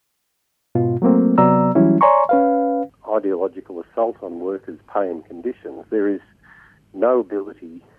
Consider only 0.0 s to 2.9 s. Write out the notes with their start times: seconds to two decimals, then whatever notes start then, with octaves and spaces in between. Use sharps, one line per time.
0.75 G#2 B2 F4
1.02 F#3 A3 A#3 C4
1.38 C3 F#3 B3 D5 A#5 E6
1.75 E3 F#3 G3 C#4 E4
2.01 C#5 D5 G#5 A#5 C6 C#6
2.29 C#4 B4 F5